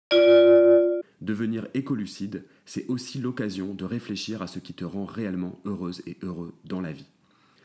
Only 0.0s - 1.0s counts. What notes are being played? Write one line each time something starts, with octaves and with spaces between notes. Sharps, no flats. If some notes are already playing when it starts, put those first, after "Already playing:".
F4 D5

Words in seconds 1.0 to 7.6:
Devenir écolucide, c'est aussi l'occasion de réfléchir à ce qui te rend réellement heureuse et heureux dans la vie.